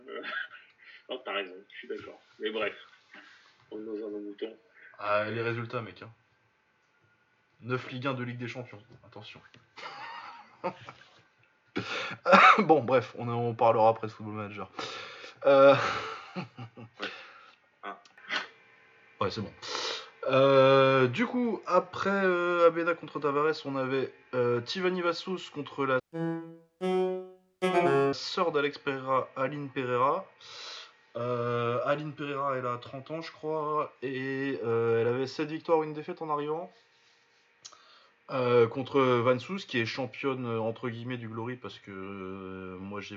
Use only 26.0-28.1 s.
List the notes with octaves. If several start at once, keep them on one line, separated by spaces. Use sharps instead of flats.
E3
F#3
F#3
F3
C#3